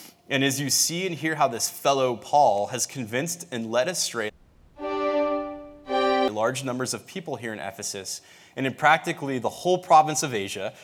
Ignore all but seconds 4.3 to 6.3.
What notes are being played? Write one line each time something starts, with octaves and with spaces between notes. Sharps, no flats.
D4 G4 D5
C4 G4 D5 G5